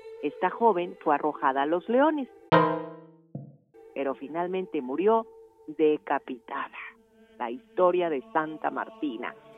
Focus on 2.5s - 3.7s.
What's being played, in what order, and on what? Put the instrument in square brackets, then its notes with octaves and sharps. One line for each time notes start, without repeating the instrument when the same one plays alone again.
[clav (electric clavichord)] E3 D#4 E4 A#4 C5